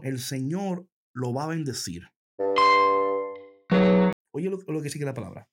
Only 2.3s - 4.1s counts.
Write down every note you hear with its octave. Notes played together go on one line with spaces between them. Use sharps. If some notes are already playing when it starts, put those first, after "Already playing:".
G2
C6
E2 F#3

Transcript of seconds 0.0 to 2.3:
el Señor lo va a bendecir.